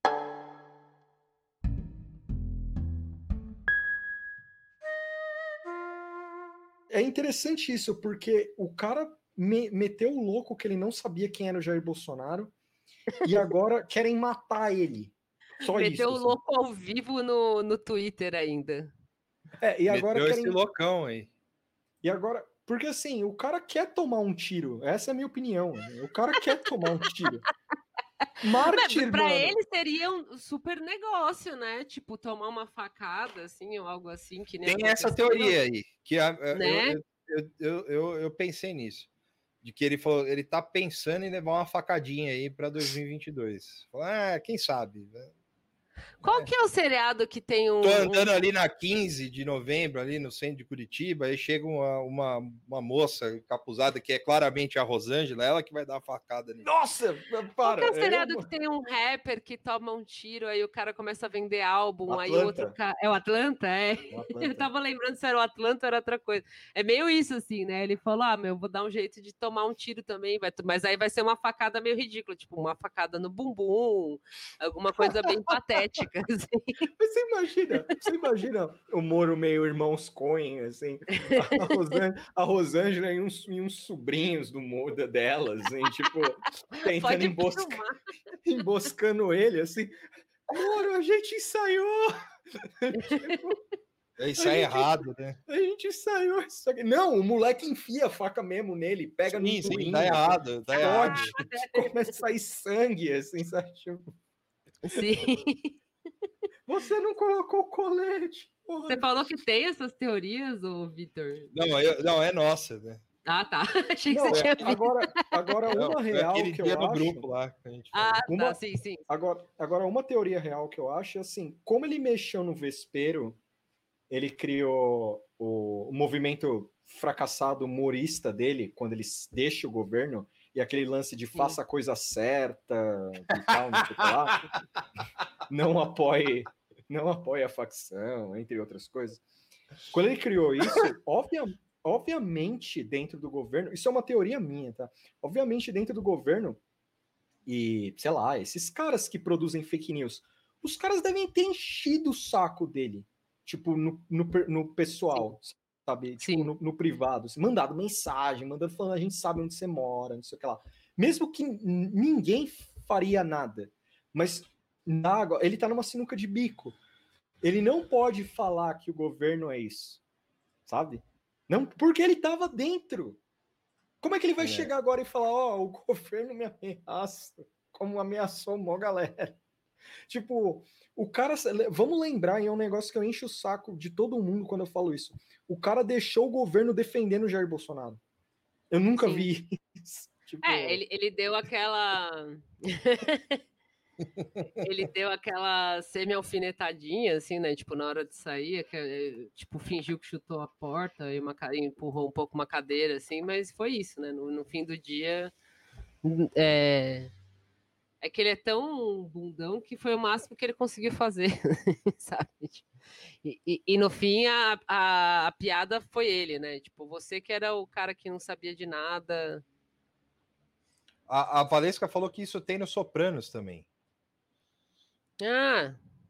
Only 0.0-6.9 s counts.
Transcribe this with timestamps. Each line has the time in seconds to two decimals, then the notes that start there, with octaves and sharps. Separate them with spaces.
0.05 D3 D4 G#5
1.64 A1
1.78 D#3
2.29 E1
2.76 E2
3.30 A3
3.68 G#6
4.83 D#5
5.65 F4